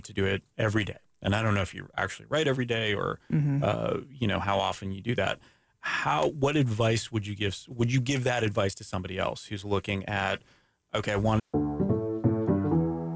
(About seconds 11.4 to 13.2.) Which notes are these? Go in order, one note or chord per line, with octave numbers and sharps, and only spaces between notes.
D2 D3
G3
A2 A3
A2 A3
G2 G3
D3
E2 E3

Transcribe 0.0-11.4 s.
to do it every day and I don't know if you actually write every day or Mm-hmm. uh, you know how often you do that. How what advice would you give? Would you give that advice to somebody else who's looking at? Okay, I want